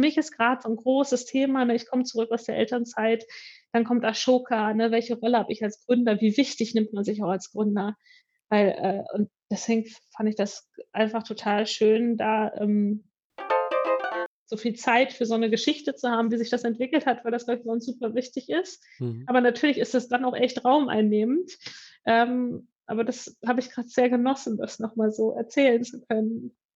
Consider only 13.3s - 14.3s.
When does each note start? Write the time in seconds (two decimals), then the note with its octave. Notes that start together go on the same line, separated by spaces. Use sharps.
13.38 C#4 G4
13.50 A4 C5 D#5 F5
13.71 C5 D5 D#5
13.85 E4 G#4 C5 D#5
13.99 G4 F#5
14.12 F3 A3